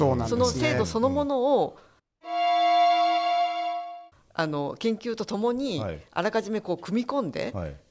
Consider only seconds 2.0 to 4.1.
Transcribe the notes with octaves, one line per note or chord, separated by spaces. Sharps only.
E4 F5 C#6